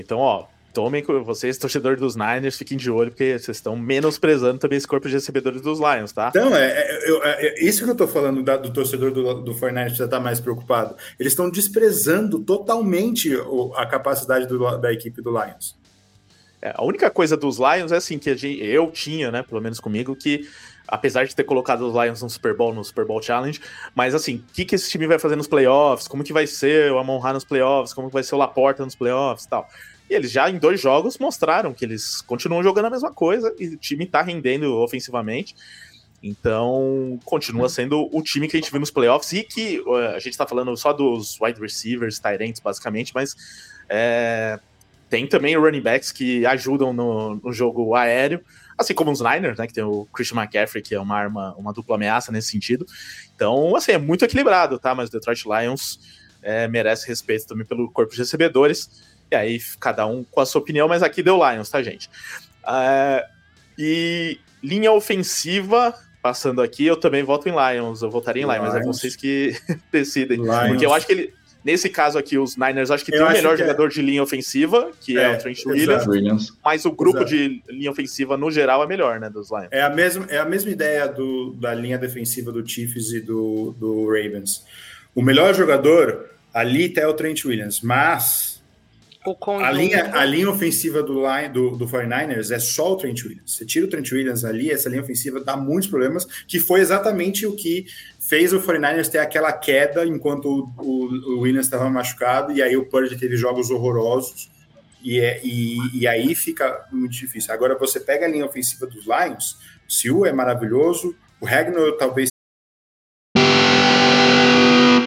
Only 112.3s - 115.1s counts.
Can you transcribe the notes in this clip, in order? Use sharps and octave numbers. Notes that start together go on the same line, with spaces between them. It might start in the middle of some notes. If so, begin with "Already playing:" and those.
B3 G4